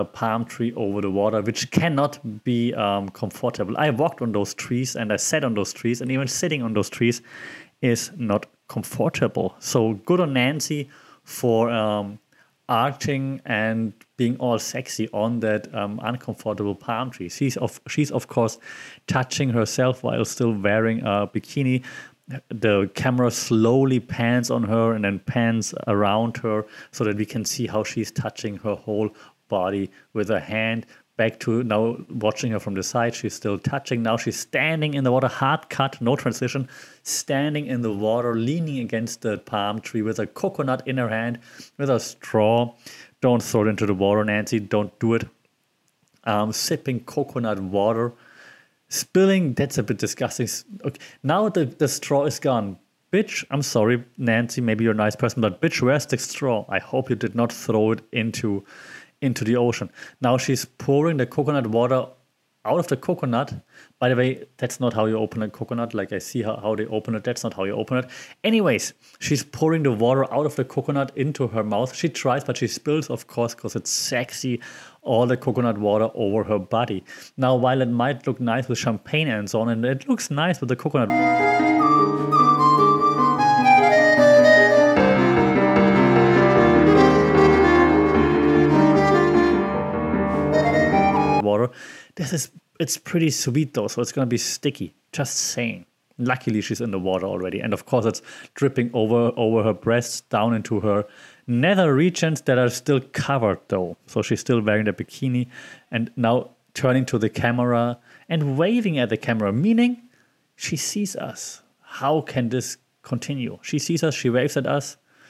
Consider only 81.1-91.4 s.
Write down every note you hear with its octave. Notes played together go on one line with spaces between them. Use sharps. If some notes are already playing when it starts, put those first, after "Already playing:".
Already playing: B2 D#4 F5
B3
G#4
D#4
D3 D6 D#6
G#3
D3
D#6
B3 D6
D3 C6
G#3 D6
D3 D6
B3 C6
B2 G#5
B3
G5
G#4 F5
D#5
D4
B2 D5
B3
D#5
G#4
D5
D4
C2 C5
C3 F4
C2 D#4
G3 D#4
C2 F4
D#4
C3 F4
C2
G3
G4
D#2 F4
D#3
G#4
C4 G4
G#3
D#2 G4
D#3 G4
F4
C4
D#4
G#3
G4
D2 F4 G4
D3
G4
F4
D2
D#4
G3
D2 G4
D3 F4
D2 F4
G3
F1
D#2
G3
D3
F1 D#5
F5
D#2 D#5
G3 G5
D3 G#5 B5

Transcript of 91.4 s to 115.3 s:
water, this is it's pretty sweet though, so it's gonna be sticky. Just saying. Luckily, she's in the water already, and of course, it's dripping over over her breasts down into her nether regions that are still covered though. So she's still wearing the bikini and now turning to the camera and waving at the camera, meaning she sees us. How can this continue? She sees us, she waves at us.